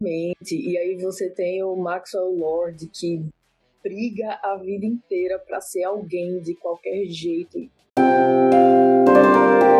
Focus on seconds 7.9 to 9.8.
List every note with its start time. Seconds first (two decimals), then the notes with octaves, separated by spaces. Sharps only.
7.97 C3 F3 C4 G5
8.52 F5
9.06 D3 G3 A#3 C5
9.15 D5
9.24 C5
9.34 A#4
9.61 G4